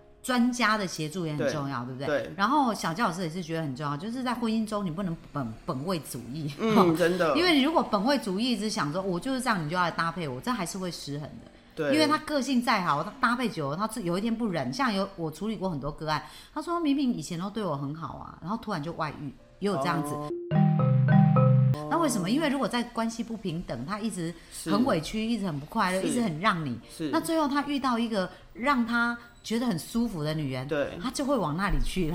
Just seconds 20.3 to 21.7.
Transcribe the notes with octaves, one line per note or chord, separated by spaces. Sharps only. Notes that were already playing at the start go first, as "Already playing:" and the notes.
Already playing: F4
D#3 G3
C3
D#3 G3
C3